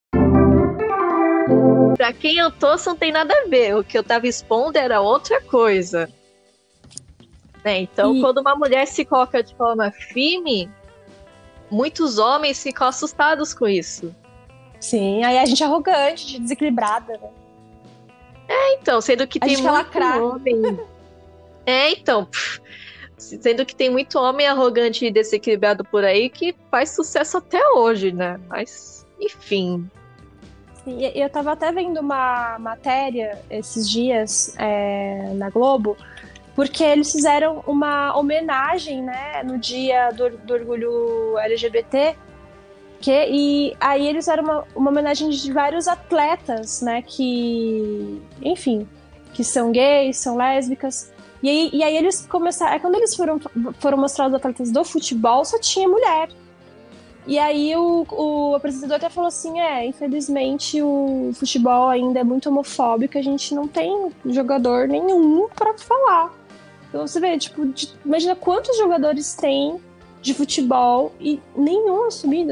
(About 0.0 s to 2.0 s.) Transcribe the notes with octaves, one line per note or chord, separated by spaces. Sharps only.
E2 C3 G3 F4 A4
E4 G4
E4
F4
A4
G4
F4
E4 G4
C3 F3 A3 C4